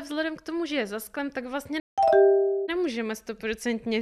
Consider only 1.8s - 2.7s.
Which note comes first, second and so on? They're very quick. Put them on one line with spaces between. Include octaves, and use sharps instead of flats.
G5 E5 D#5 G4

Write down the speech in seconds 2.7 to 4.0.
nemůžeme stoprocentně